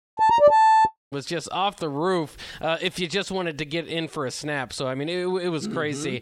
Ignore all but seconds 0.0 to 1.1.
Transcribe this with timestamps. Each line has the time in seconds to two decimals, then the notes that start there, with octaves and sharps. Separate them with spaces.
0.20 A5
0.30 A#5
0.40 D5
0.51 A5